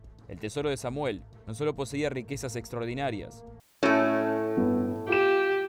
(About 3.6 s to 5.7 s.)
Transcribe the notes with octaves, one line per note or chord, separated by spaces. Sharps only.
A2 A3 C#4
G1 B3
F4 G4 E7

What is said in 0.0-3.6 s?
el tesoro de Samuel no solo poseía riquezas extraordinarias,